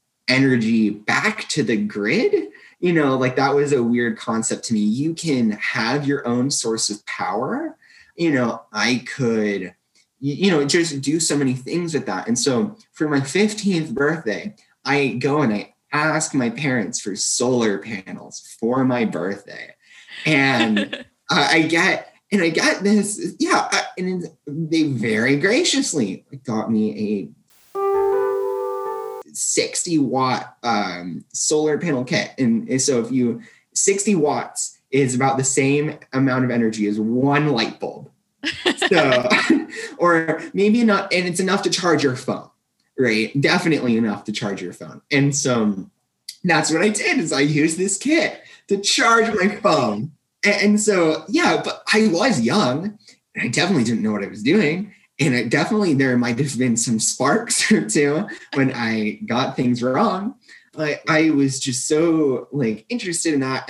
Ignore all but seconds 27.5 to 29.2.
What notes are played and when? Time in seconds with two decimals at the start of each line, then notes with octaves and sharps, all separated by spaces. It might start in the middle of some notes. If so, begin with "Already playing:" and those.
27.75 G4
27.94 A4
28.12 B4
28.86 A4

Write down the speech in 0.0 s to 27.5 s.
energy back to the grid? You know like that was a weird concept to me. You can have your own source of power. You know i could you know just do so many things with that. And so for my 15th birthday i go and i ask my parents for solar panels for my birthday. And i get and I got this, yeah, and they very graciously got me a